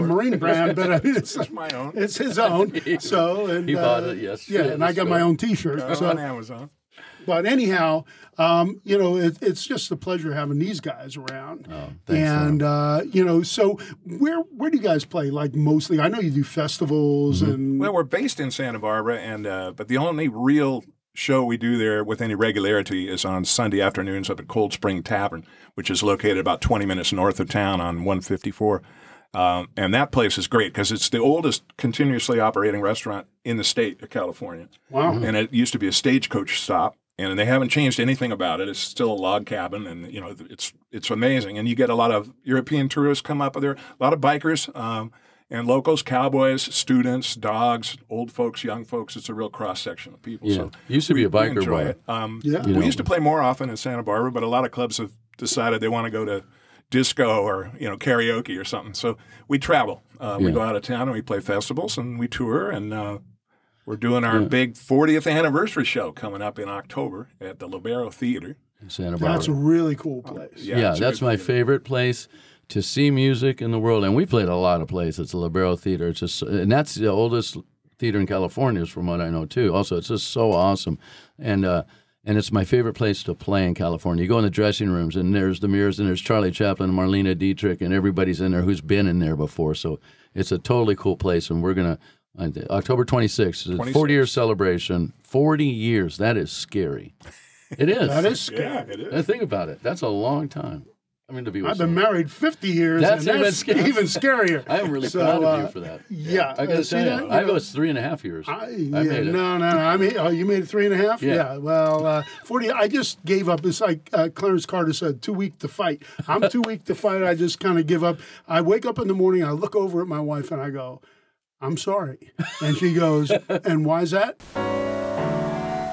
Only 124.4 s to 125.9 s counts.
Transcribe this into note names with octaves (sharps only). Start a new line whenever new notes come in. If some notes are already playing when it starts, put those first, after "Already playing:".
G#2 F#3 C#4 B4
D5
E5
D5
E2 D3 F#3 A3 E5
G#5
F#5
E5
F#5